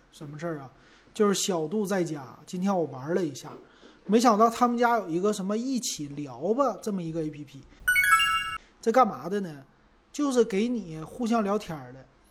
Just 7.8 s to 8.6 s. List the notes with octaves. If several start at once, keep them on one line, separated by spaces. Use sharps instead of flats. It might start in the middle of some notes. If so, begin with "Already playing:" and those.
F#6
C#7
G#6
E6
F7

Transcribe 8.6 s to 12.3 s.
这干嘛的呢？就是给你互相聊天的，